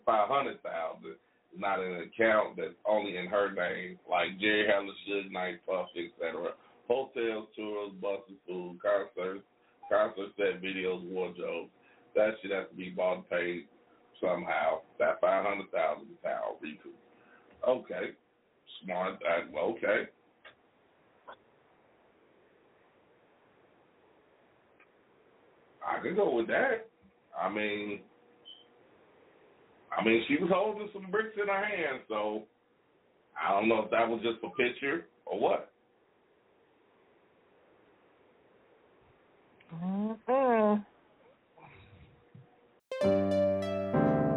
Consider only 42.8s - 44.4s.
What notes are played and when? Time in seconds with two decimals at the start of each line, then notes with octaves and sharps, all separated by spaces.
42.92 C5
43.01 G2 G3 D4 D5
43.31 D5
43.62 E5
43.93 E1 D2 D3 C4 G4